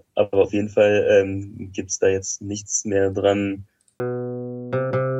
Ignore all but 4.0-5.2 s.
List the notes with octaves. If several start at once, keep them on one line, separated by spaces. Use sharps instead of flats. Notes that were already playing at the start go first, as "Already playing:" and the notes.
Already playing: B2
C3
C3